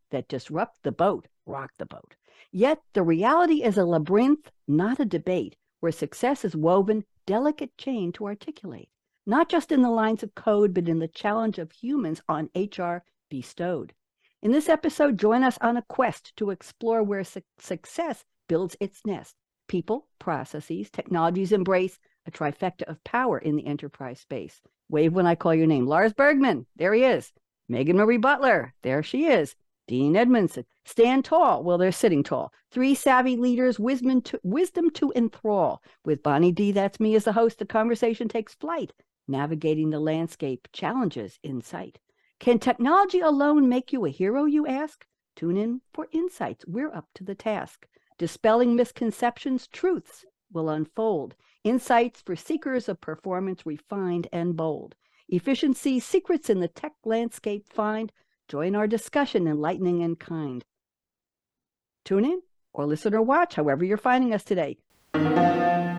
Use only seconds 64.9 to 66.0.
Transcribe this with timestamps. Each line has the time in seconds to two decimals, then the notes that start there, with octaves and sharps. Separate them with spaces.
65.14 D#3
65.25 B3
65.36 F3